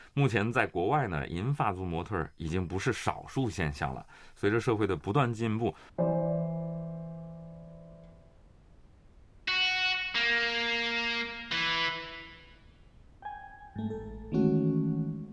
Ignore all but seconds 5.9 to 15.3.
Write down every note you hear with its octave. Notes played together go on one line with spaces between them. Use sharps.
E3 C5 D5
F#4
A#3
E3
G5 G#5
G#2 A3
A1 A4
D#3 E3 G#3 A3 C#4 F#4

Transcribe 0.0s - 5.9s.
：“目前在国外呢，银发族模特已经不是少数现象了。随着社会的不断进步，